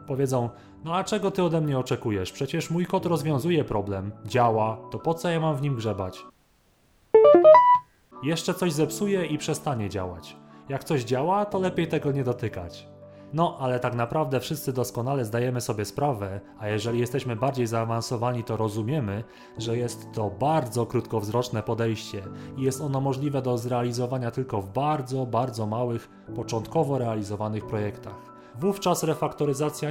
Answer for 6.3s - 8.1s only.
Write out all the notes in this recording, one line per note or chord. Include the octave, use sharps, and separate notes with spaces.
A4
D5
F4
D#5
B5